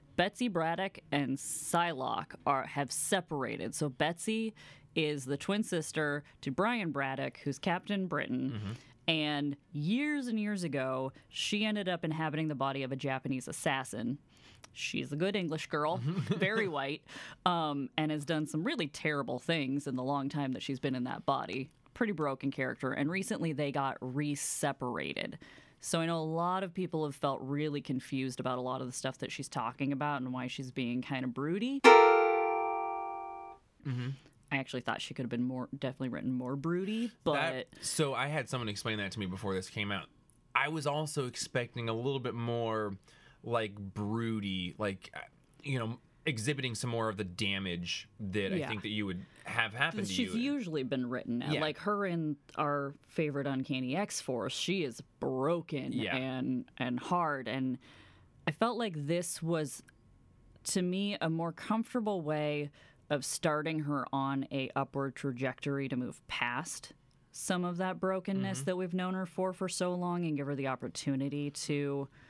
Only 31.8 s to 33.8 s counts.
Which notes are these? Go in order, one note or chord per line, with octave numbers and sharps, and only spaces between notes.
F4 G4 A4 A#4